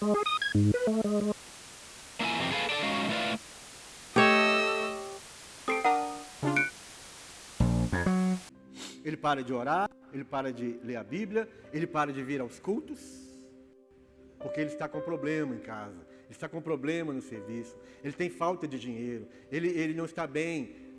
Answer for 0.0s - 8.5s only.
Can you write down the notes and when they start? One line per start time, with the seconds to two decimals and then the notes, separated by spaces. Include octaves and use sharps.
0.02 G#3
0.14 G#4
0.26 D#6
0.42 G#6
0.55 G#2
0.74 B4
0.87 A3
1.04 G#3
1.21 G#3
2.20 A#3 D4 E4 F4 G#5
2.39 F2 C3 E3 C4
2.52 G#4 A4 B4 F5
2.70 D4 A4 D5
2.83 G#3 C#4 D#4 F#4 F5
3.09 A3 E4 F4 B4 D5 F5
4.16 A3 G4 C#5 D#5 E6
5.68 C4 G4 A4 D#6 C7 D7
5.85 D4 A#4 F#5 D#6
6.43 C#3 D4 F4
6.56 F#6 C#7 D7
7.60 A#1
7.92 F2
8.06 F#3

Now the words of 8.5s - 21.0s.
Ele para de orar, ele para de ler a Bíblia, ele para de vir aos cultos, porque ele está com problema em casa está com problema no serviço, ele tem falta de dinheiro, ele, ele não está bem